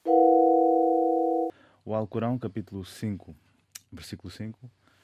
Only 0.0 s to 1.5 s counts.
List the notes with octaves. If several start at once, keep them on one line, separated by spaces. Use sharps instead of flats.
E4 A#4 B4 F5 F#5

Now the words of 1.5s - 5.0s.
O Alcorão, capítulo 5, versículo 5,